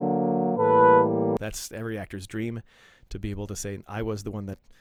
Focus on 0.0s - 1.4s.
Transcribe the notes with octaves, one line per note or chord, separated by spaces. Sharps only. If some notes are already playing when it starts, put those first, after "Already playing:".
Already playing: D3 F#3 A#3
A2 E3 G3 A#3 A4 B4